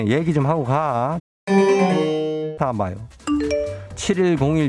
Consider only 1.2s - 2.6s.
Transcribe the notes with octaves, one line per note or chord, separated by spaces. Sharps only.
G3
G3
C4
F#3
D#3